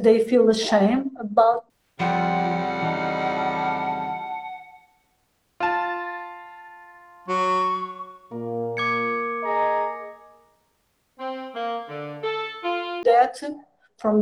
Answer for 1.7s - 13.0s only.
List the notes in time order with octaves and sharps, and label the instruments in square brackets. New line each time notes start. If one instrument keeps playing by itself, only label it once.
[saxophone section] F2 C#3 G3 [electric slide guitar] F3 [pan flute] F#5 [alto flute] G5
[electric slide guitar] E3 D#4 [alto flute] A5
[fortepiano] F4 A5
[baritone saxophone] F#3 [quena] C#6
[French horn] A#2 [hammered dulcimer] A#3
[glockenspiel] D6 G#6 C#7
[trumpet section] G#4 A#5 [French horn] D#5
[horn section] C4
A#3
D3
A4
F4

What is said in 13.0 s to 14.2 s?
that from